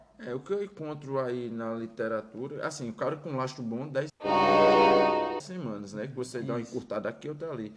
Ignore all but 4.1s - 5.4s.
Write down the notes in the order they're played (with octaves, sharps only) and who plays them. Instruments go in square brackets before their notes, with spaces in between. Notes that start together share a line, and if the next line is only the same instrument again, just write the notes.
[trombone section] C#2 G2 [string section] D#4 F#4